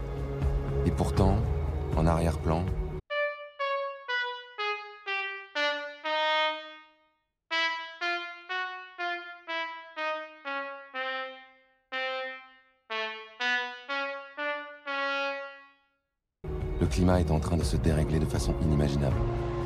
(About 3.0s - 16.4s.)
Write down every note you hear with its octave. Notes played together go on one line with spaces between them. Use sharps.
D5
C#5
B4
G#4
G4
D4
D#4
E4
F4
F#4
F4
E4
D#4
C#4
C4
C4
A3
B3
C#4
D4
C#4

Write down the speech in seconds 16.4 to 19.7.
le climat est en train de se dérégler de façon inimaginable